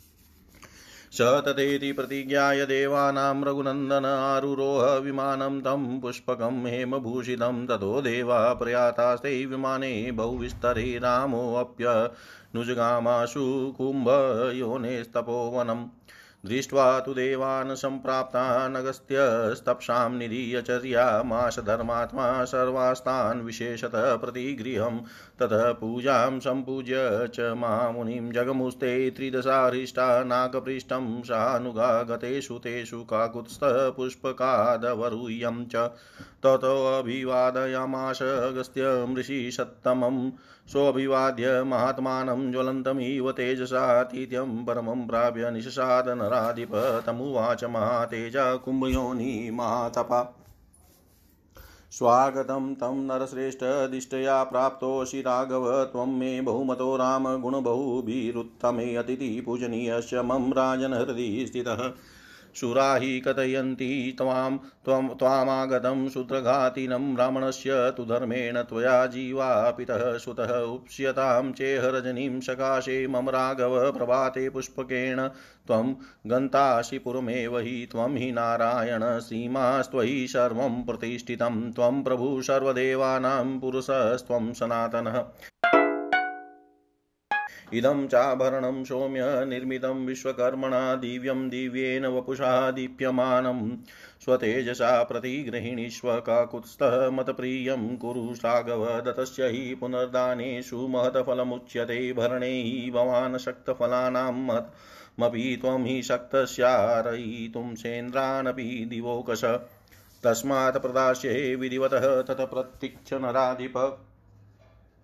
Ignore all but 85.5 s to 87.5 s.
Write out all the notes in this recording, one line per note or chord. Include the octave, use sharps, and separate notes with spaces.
F5
D4 F4 G#4 B4 E5
F#5
G#5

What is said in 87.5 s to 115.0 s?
इदं चाभरणं सौम्य निर्मितं विश्वकर्मणा दिव्यं दिव्येन वपुषा दीप्यमानं। स्वतेजसा प्रतिगृहिणीष्व काकुत्स्थः मतप्रियं कुरु राघव दतस्य हि पुनर्दानेषु महतफलमुच्यते भरणे हि भवान् शक्तफलानां मत् मपि त्वं हि शक्तस्यारयितुं सेन्द्रानपि दिवोकश। तस्मात् प्रदास्ये विधिवतः तत् प्रतीक्ष नराधिप